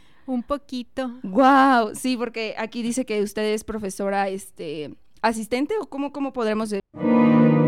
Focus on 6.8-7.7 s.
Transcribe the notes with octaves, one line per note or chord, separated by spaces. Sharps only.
D#3 F3 A#3 D4 D#4 B4